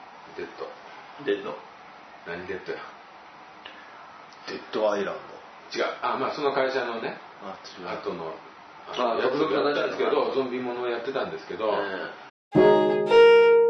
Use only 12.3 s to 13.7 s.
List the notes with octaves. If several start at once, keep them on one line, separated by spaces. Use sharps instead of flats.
D#3 G#3 D#4 F#4 G#4 C#5
A#4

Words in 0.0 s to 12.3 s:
デッド。デッド。何デッドや？デッドアイランド違う。あまあその会社のねドあ後のあやつ続々やったんですけはどゾンビものをやってたんですけど、え